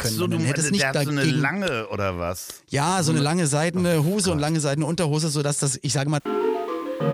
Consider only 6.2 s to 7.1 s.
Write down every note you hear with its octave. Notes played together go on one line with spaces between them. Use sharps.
A3 C4 D4 D#4 F#4 G#4
C4 A4 A#5
G4 F5
E4 B4 C6 D6
D4 C5
D3 E3 A3 C4 G4 A#4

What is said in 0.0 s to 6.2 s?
können. Ach so, du hätte es nicht der hat so eine lange oder was? ja, so eine lange seidene Hose und lange seidene Unterhose, sodass das, ich sage mal,